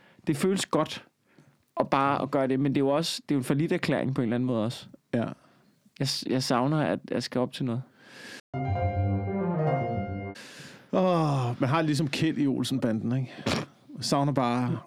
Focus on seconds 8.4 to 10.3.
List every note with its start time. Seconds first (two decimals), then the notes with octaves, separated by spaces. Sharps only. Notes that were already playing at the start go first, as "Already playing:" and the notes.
8.54 C3 F5
8.65 G2 G5
8.75 C5 F5
8.82 G2
8.96 G2
9.27 G3
9.41 F3
9.54 D#3 D#5
9.66 C3 C5 F5
9.81 A#2
9.95 G2
10.09 G2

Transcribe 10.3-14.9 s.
Åh, man har ligesom Kjeld i Olsenbanden, ikke? Jeg savner bare